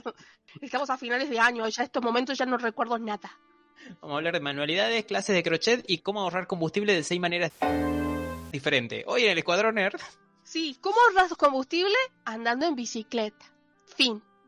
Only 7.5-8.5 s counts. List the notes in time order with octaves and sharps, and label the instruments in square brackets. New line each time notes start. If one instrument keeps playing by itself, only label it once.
[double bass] E2 [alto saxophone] D4 [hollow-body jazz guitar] A4 D#5 F#5 [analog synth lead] C5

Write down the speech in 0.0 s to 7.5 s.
Estamos a finales de año, ya estos momentos ya no recuerdo nada. Vamos a hablar de manualidades, clases de crochet y cómo ahorrar combustible de seis maneras